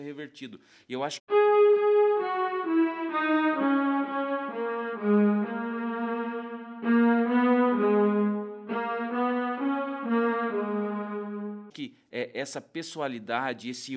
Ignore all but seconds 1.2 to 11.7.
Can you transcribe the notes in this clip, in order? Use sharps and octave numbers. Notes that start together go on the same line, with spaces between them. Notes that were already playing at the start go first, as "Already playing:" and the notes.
G#4
G#4
F#4
E4
D#4
C#4
C#4
A#3
G#3
A#3
A#3
B3
G#3
A#3
B3
C#4
A#3
G#3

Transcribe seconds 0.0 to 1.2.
é revertido. E eu acho